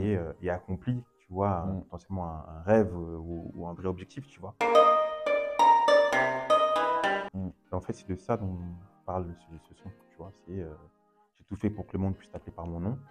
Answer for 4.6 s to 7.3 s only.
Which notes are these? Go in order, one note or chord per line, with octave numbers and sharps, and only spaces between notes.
A#3
D#5
D5
A#5
D5
C3
D#5
E3
G3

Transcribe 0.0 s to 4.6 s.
et, euh, et accomplit, tu vois, Mm. potentiellement un, un rêve ou, ou un vrai objectif, tu vois.